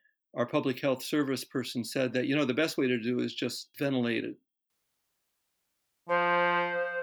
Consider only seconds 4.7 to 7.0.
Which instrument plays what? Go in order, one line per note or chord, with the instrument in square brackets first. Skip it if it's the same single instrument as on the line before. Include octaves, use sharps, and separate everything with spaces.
[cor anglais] F3 [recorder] C5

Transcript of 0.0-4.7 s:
our public health service person said that, you know, the best way to do is just ventilate it,